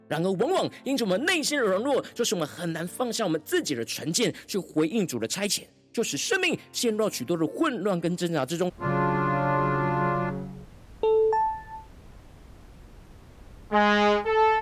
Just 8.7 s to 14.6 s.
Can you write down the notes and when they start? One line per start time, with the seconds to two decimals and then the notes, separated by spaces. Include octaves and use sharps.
8.80 C#3 F#3 D4 F4
11.03 A4
11.33 A5
13.72 G#3
14.26 A4